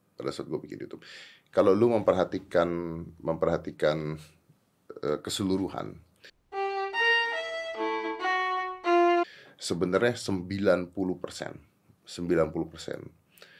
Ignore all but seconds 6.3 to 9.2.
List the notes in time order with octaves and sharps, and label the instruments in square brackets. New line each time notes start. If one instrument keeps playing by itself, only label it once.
[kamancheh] G4
A#4 A#5
E5
A3 E4
F#4
F4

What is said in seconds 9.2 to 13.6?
sebenarnya 90 persen, 90 persen,